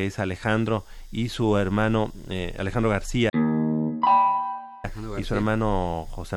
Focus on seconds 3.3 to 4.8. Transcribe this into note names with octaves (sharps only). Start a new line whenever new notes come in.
D#2
G5 B5